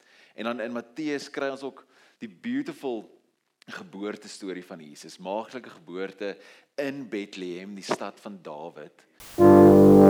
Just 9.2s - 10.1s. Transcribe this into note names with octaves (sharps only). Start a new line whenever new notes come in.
G2 D3 G3 D4 F4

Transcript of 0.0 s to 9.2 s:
En dan in Matteus kry ons ook die beautiful geboorte storie van Jesus, maaglike geboorte in Bethlehem, die stad van Dawid.